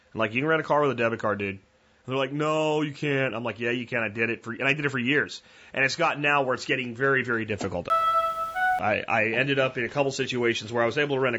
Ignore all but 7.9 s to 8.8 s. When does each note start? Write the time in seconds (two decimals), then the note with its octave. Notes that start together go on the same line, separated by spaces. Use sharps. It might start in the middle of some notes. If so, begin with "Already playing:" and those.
Already playing: E5
8.55 F#5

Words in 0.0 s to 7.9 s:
I'm like, you can rent a car with a debit card, dude. And They're like, no, you can't. I'm like, yeah, you can. I did it for, and I did it for years. And it's gotten now where it's getting very, very difficult.